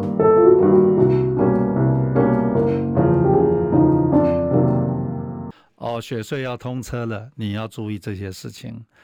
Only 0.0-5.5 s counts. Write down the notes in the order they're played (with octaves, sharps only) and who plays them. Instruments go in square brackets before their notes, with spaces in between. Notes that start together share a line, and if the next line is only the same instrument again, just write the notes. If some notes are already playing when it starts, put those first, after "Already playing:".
Already playing: [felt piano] G1 G2 D#3 G3 A#3
[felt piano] G1 [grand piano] A4
[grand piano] F4
F#4
[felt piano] G2 D#3 G3 A#3
[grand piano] F#4
[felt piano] C2 [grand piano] F#4
[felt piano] B2 G3 A#3 C#4
C2
B2 G3 A#3 C#4
[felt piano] F#1 [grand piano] A#4
[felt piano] E2 C#3 F3
[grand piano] G4
[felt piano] F#1 [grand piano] G#4
[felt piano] E2 C#3 F3 [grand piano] D#4
[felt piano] F2 [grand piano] D4
[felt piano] C3 D#3 F#3 A#3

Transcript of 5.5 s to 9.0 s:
哦，雪隧要通车了，你要注意这些事情。